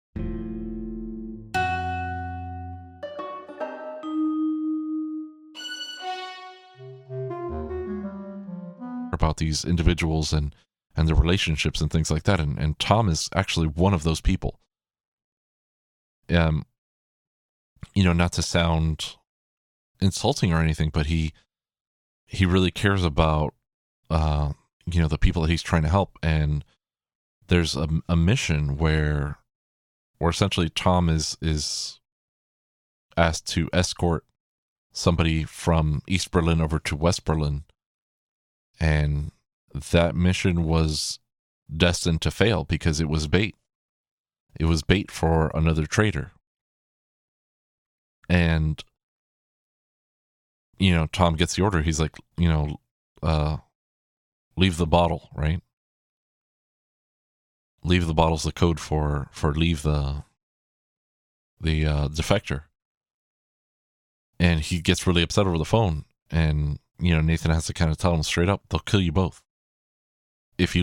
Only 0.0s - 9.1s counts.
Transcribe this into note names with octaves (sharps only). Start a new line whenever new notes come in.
D#1 A2 F3 D4
F2 A2 F#4
D5
F#4
D4
C4 G4 D#5 A5 A#5
D#4
F#6
F#4
C3
C3
F4
D#2
F#4
G#3
G3
F3
B3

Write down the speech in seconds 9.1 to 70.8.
about these individuals and and the relationships and things like that. And, and Tom is actually one of those people. Um, you know, not to sound insulting or anything, but he he really cares about uh, you know the people that he's trying to help. And there's a, a mission where where essentially Tom is is asked to escort somebody from East Berlin over to West Berlin, and that mission was destined to fail because it was bait. It was bait for another traitor. And, you know, Tom gets the order. He's like, you know, uh, leave the bottle, right? Leave the bottle's the code for, for leave the, the, uh, defector. And he gets really upset over the phone. And, you know, Nathan has to kind of tell him straight up, they'll kill you both if you